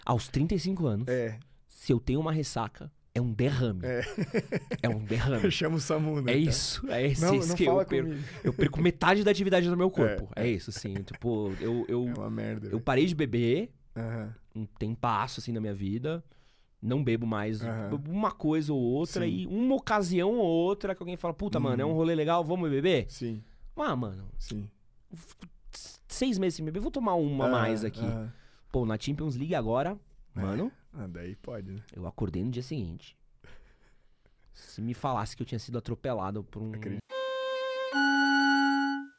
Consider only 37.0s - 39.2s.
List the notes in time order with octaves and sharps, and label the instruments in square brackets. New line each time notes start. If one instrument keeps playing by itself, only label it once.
[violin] C5
[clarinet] C#4 [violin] F#6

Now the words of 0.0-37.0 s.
Aos 35 anos, É, se eu tenho uma ressaca, é um derrame. É. É um derrame. eu chamo o Samu, né? É isso, é esse, Não, esse não que eu perco. comigo. Eu perco metade da atividade do meu corpo. É, É, isso, sim. Tipo, eu, eu, É uma merda. eu velho. parei de beber, Aham. um tempasso assim na minha vida. Não bebo mais bebo uma coisa ou outra. Sim. E uma ocasião ou outra que alguém fala, puta, mano, é um Uhum. rolê legal, vamos beber? Sim, Ah, mano, sim. Seis meses sem beber, vou tomar uma a mais Ah, aqui. aham. Pô, na Champions League agora, É. mano, Ah, daí pode, né? eu acordei no dia seguinte. Se me falasse que eu tinha sido atropelado por um